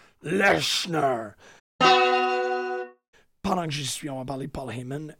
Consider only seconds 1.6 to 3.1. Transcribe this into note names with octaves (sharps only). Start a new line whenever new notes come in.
B3 F#4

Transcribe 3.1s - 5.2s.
Pendant que j'y suis, on va parler de Paul Heyman.